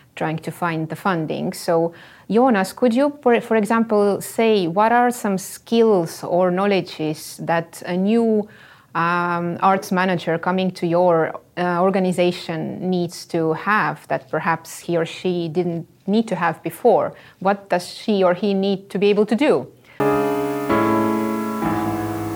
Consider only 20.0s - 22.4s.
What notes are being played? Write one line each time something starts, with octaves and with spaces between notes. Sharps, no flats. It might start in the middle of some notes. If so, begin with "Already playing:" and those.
Already playing: C#3 G#3 D4 G#4
A2 G#3 C#4 E4
A1 G#2 E3